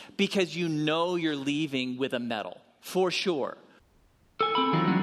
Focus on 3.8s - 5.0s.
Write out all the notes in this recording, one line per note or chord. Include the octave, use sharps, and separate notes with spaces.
A4 G#5
C4 A4 B5
D#3 E3 F#3 C4 D#4 F4
F#3 G3 A#3 C#4 D4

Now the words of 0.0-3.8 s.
because you know you're leaving with a medal, for sure.